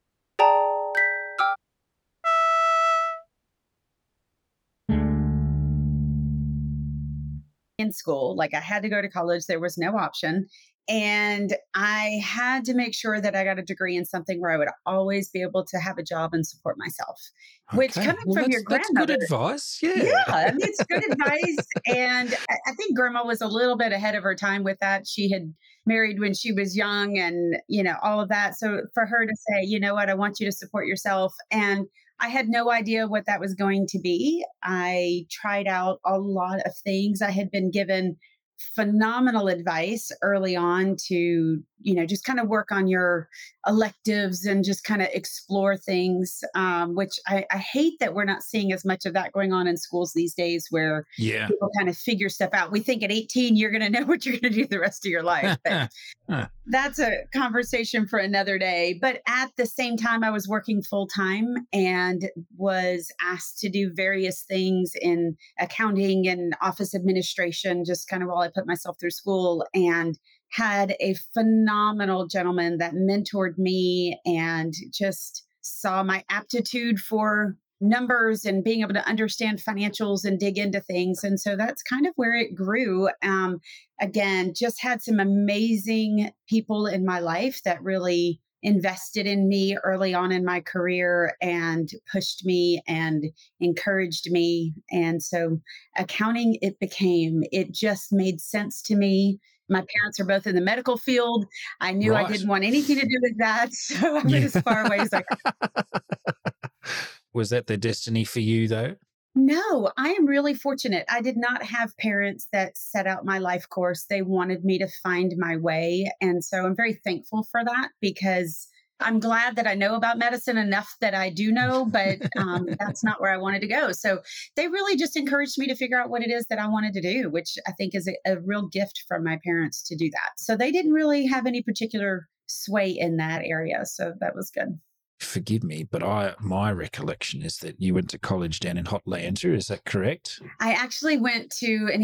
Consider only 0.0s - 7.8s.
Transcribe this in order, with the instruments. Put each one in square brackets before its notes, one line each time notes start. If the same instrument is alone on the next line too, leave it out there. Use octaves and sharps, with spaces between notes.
[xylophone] G#4 D5 G5 A5 A#5
G6 B6
G5 D6 E6 F6
[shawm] E5
[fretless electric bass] D2 D3 G#3 A3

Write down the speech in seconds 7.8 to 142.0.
in school. Like, I had to go to college, there was no option. And I had to make sure that I got a degree in something where I would always be able to have a job and support myself. Okay. Which coming well, from your grandmother, good advice. Yeah, yeah, I mean it's good advice, and I think Grandma was a little bit ahead of her time with that. She had married when she was young, and you know all of that. So for her to say, you know what, I want you to support yourself, and I had no idea what that was going to be. I tried out a lot of things. I had been given phenomenal advice early on to you know just kind of work on your electives and just kind of explore things um, which I, I, hate that we're not seeing as much of that going on in schools these days where yeah. people kind of figure stuff out. We think at 18 you're going to know what you're going to do the rest of your life that's a conversation for another day. But at the same time i was working full time and was asked to do various things in accounting and office administration just kind of while i put myself through school and had a phenomenal gentleman that mentored me and just saw my aptitude for numbers and being able to understand financials and dig into things. And so that's kind of where it grew. Um, again, just had some amazing people in my life that really invested in me early on in my career and pushed me and encouraged me. And so accounting, it became, it just made sense to me. My parents are both in the medical field. I knew right. I didn't want anything to do with that. So I went yeah. as far away as I could. Was that the destiny for you, though? No, I am really fortunate. I did not have parents that set out my life course. They wanted me to find my way. And so I'm very thankful for that because I'm glad that I know about medicine enough that I do know, but um, that's not where I wanted to go. So they really just encouraged me to figure out what it is that I wanted to do, which I think is a, a real gift from my parents to do that. So they didn't really have any particular sway in that area. So that was good forgive me, but I my recollection is that you went to college down in Hot Hotlanta. Is that correct? I actually went to an